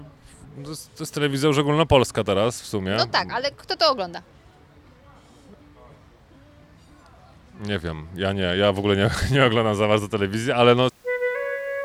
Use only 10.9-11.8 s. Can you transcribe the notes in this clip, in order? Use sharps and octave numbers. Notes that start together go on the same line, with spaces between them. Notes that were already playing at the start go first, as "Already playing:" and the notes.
B4
B4
C#5